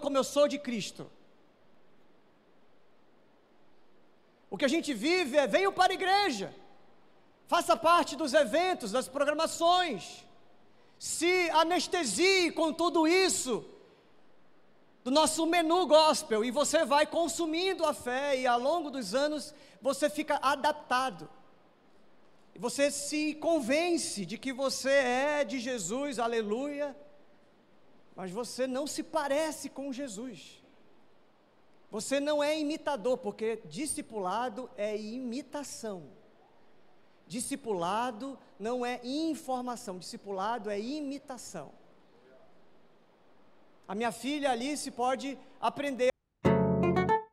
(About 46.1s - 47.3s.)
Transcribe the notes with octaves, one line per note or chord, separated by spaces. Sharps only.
F2 C#3 F#3 A3
F4
F#4
A4